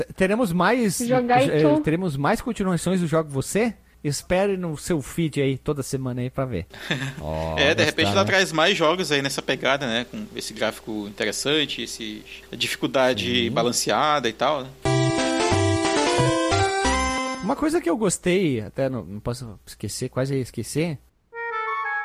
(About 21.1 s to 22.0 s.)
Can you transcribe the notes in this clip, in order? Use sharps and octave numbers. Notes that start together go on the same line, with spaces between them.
A#4
A4
C#6
G#5